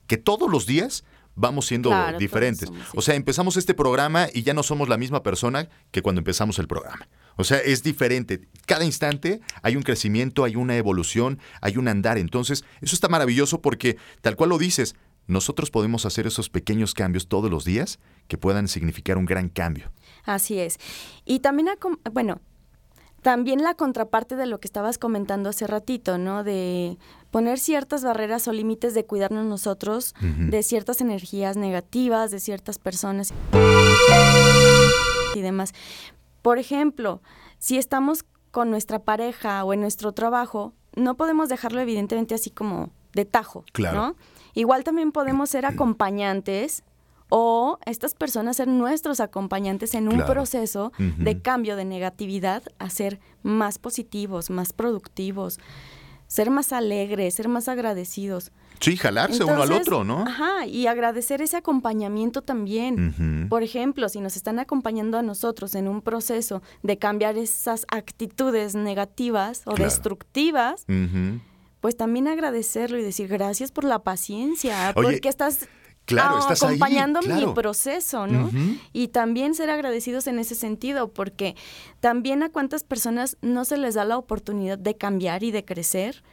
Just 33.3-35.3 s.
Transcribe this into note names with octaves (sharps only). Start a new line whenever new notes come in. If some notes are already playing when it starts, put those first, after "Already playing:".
G2 A4 B4 D6 F6
C#2 F5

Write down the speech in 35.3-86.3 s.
y demás. Por ejemplo, si estamos con nuestra pareja o en nuestro trabajo, no podemos dejarlo evidentemente así como de tajo, Claro. ¿no? Igual también podemos ser acompañantes o estas personas ser nuestros acompañantes en un Claro. proceso de cambio de negatividad a ser más positivos, más productivos, ser más alegres, ser más agradecidos. Sí, jalarse uno al otro, ¿no? Ajá, y agradecer ese acompañamiento también. Por ejemplo, si nos están acompañando a nosotros en un proceso de cambiar esas actitudes negativas o Claro. destructivas, pues también agradecerlo y decir gracias por la paciencia, Oye, porque estás claro, ah, estás ahí, acompañando claro. mi proceso, ¿no? Y también ser agradecidos en ese sentido, porque también a cuántas personas no se les da la oportunidad de cambiar y de crecer,